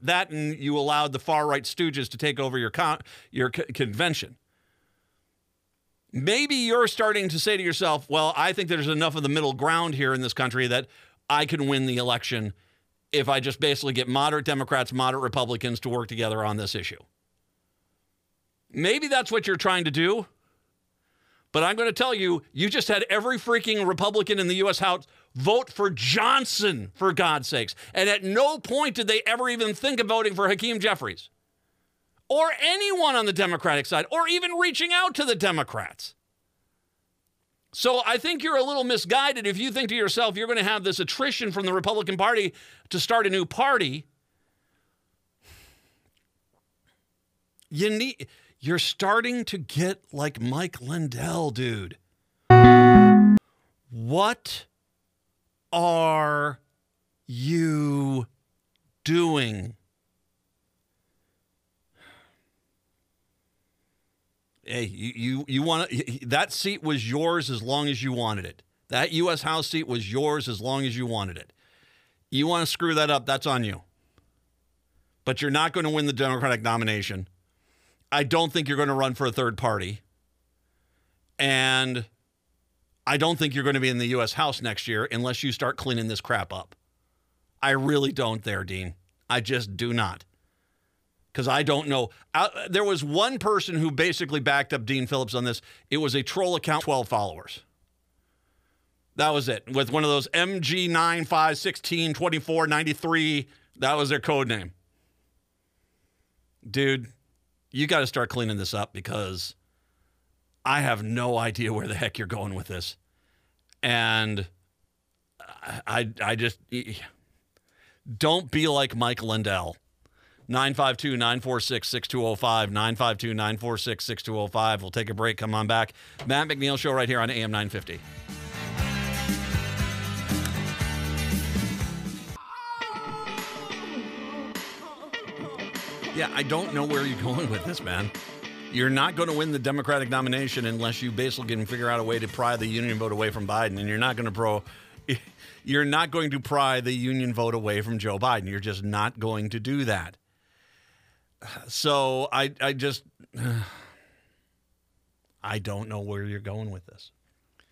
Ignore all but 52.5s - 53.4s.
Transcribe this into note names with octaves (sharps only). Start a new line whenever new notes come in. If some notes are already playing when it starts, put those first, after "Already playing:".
Already playing: A#2 F#4
B3
G#3